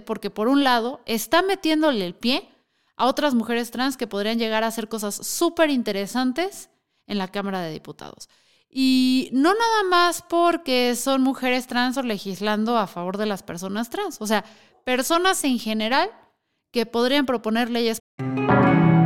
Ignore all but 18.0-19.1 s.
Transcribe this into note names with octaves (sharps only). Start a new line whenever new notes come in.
C3
G#4
B2 G3 C#4
E3 F#5